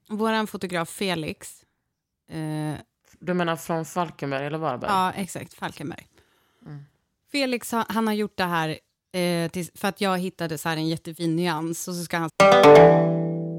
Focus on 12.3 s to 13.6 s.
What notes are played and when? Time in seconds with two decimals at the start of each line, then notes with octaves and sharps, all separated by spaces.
12.40 G3
12.52 B3
12.63 D3
12.75 E3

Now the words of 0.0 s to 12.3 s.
Vår fotograf Felix, eh, Du menar från Falkenberg eller Varberg? ja exakt, Falkenberg. Felix han, han har gjort det här eh, till, för att jag hittade så här en jättefin nyans och så ska han